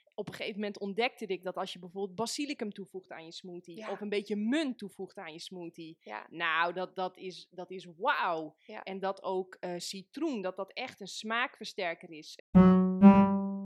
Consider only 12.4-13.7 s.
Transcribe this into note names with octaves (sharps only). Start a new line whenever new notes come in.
F#3
G3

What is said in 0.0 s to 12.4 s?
op een gegeven moment ontdekte ik dat als je bijvoorbeeld basilicum toevoegt aan je smoothie, ja. of een beetje munt toevoegt aan je smoothie, ja. nou, dat, dat is, dat is wauw. Ja. En dat ook uh, citroen, dat dat echt een smaakversterker is.